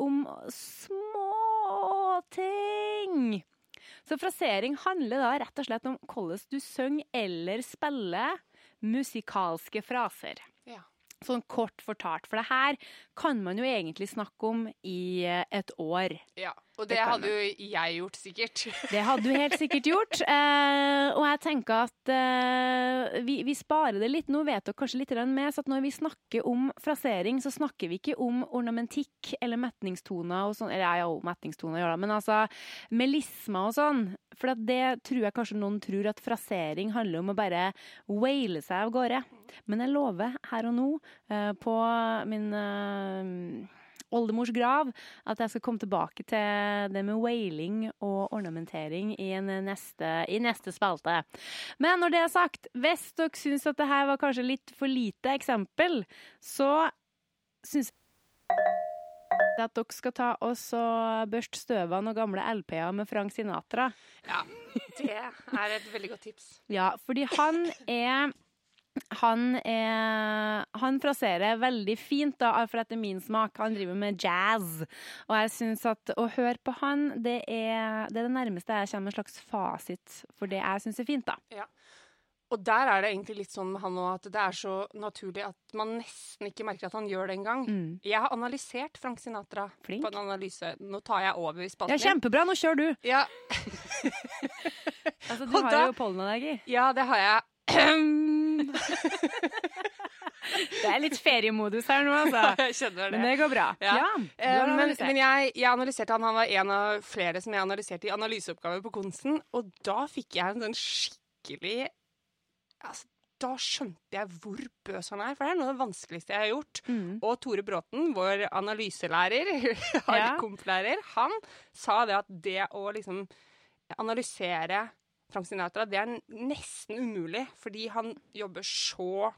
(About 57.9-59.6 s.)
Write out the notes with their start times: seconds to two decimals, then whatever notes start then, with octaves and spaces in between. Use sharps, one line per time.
58.50 F5
58.58 D#5
58.66 F5
59.31 F5
59.40 D#5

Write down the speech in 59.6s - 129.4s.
jeg at dere skal ta og så børste av noen gamle LP-er med Frank Sinatra. Ja, det er et veldig godt tips. Ja, fordi han er han, er, han fraserer veldig fint, da, for etter min smak. Han driver med jazz. Og jeg syns at å høre på han, det er, det er det nærmeste jeg kommer en slags fasit for det jeg syns er fint, da. Ja. Og der er det egentlig litt sånn med han òg, at det er så naturlig at man nesten ikke merker at han gjør det engang. Mm. Jeg har analysert Frank Sinatra Flink. på en analyse. Nå tar jeg over i Ja, kjempebra, nå kjører du! Ja, Altså, du Og har da- jo pollenallergi. ja, det har jeg. Det er litt feriemodus her nå, altså. jeg kjenner det. Men det går bra. Ja. Ja, Eh, men, men jeg, jeg analyserte han. Han var en av flere som jeg analyserte i analyseoppgaver på Konsten. Og da fikk jeg en sånn skikkelig altså, Da skjønte jeg hvor bøs han er, for det er noe av det vanskeligste jeg har gjort. Mm. Og Tore Bråten, vår analyselærer, Ja. komplærer, han sa det at det å liksom analysere Frank Sinatra, det er nesten umulig, fordi han jobber så